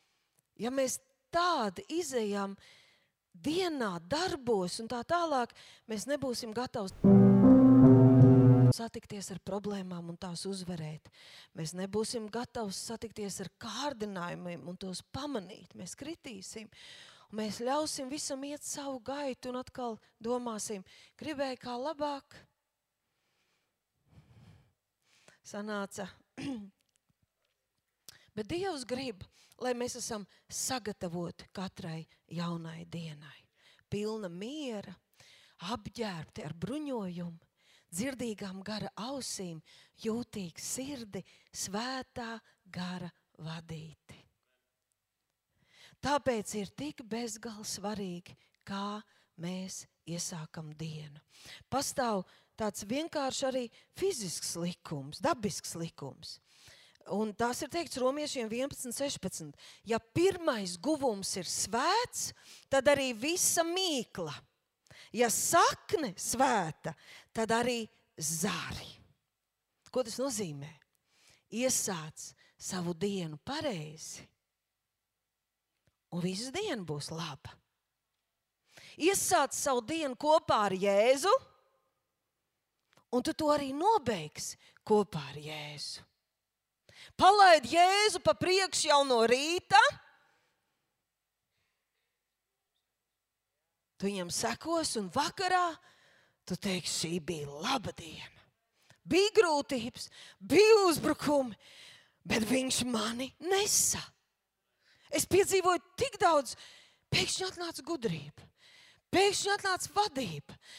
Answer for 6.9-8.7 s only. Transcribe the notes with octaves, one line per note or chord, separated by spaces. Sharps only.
B2 G3
C4
C3
C3